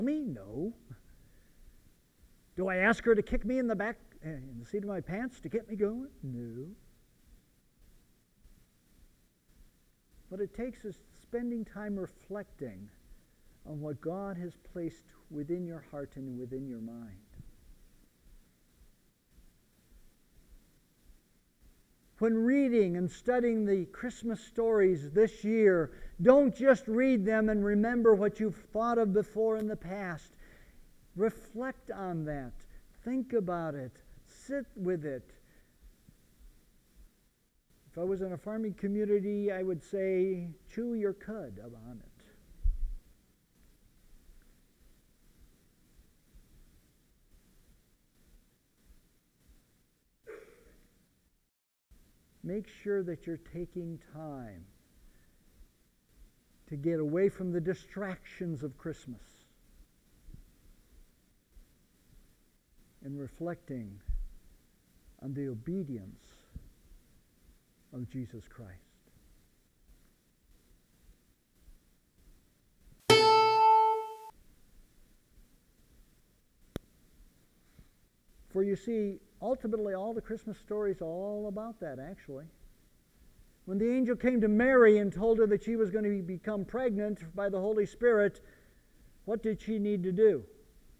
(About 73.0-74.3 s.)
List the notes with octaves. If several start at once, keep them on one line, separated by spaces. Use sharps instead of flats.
A4